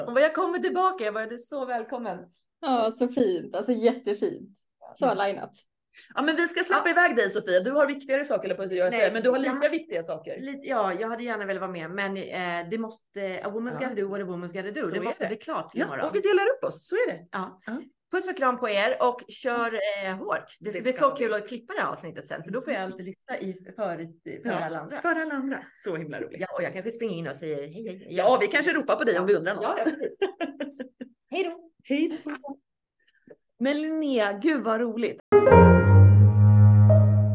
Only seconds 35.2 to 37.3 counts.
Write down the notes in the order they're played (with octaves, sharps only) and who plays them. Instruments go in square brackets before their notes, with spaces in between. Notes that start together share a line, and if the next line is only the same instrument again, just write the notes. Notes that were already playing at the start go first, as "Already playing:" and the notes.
[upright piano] G#4
C5
[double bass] F2 [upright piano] A#4
[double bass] G2
G#2
[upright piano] D#5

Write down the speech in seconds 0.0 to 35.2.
Och jag kommer tillbaka, jag bara, du är så välkommen. Ja, så fint. Alltså jättefint. Så linat. Ja men vi ska släppa iväg dig Sofia, du har viktigare saker på att göra, Nej, men du har lika jag- viktiga saker. Lite, ja, jag hade gärna velat vara med, men eh, det måste, a woman's Ja. gotta do what a woman's gotta do. Så det måste det. bli klart Ja, imorgon. och vi delar upp oss, så är det. Ja. Ja. Puss och kram på er och kör eh, hårt. Det ska Det bli ska så vi. kul att klippa det här avsnittet sen för då får jag alltid lyssna i för, för Ja, alla andra. För alla andra. Så himla roligt. Ja, och jag kanske springer in och säger hej hej. hej. Ja, vi kanske ropar på dig om vi undrar något. Ja, ja, hej då. Hej då. Men Linnea, gud vad roligt.